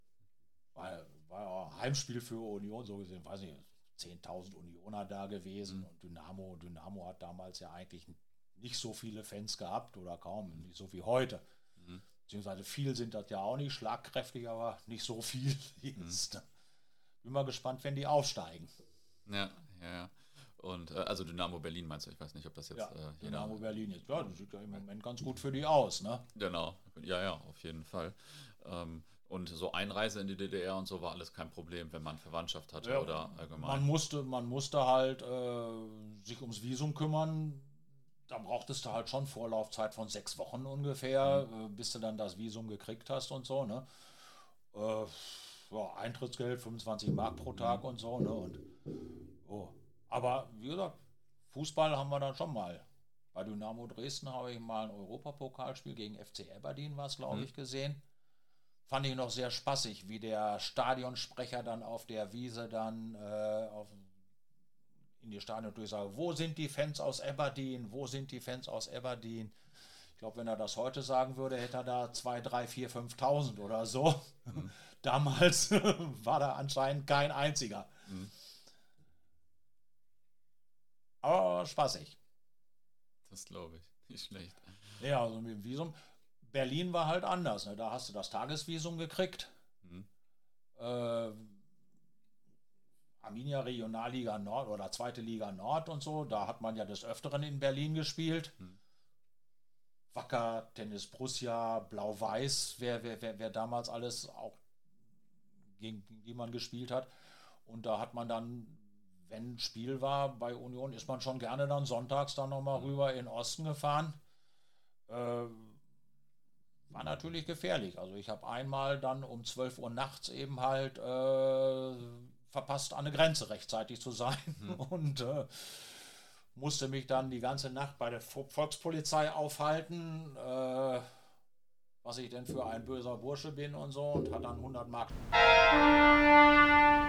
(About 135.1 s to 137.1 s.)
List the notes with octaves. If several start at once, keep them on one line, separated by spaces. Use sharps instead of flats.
A#4 C5 E5 F5 G#5 A#5
D4